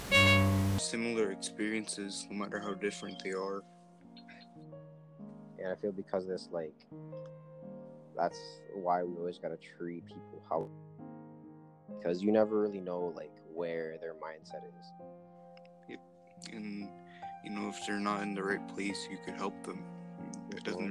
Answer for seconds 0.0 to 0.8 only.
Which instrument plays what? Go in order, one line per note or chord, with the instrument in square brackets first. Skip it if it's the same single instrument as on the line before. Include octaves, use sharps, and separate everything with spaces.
[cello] G2 [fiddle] C#5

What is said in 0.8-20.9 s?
similar experiences, no matter how different they are. And I feel because of this, like, that's why we always got to treat people how. Because you never really know, like, where their mindset is. Yep. And, you know, if they're not in the right place, you could help them. It doesn't